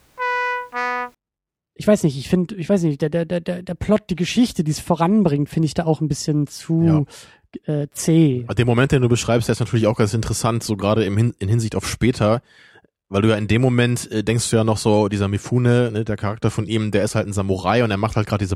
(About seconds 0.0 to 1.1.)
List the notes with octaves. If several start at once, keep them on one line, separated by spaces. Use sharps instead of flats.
B4
B3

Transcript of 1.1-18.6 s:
ich weiß nicht, ich finde, ich weiß nicht, der, der, der, der Plot, die Geschichte, die es voranbringt, finde ich da auch ein bisschen zu ja. äh, zäh. Den Moment, den du beschreibst, der ist natürlich auch ganz interessant, so gerade im Hin in Hinsicht auf später, weil du ja in dem Moment äh, denkst du ja noch so, dieser Mifune, ne, der Charakter von ihm, der ist halt ein Samurai und er macht halt gerade diese